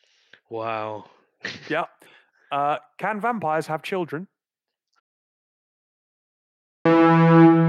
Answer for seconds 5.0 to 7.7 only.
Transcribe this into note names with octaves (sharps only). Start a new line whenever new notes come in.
E3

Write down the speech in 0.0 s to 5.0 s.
wow. Yeah. Uh, can vampires have children?